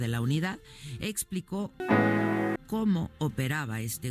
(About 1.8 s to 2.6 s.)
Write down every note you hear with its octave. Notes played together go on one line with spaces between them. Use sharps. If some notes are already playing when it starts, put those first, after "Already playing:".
Already playing: F#4
A1 A2 E3 G#3 B3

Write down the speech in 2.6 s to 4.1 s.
cómo operaba este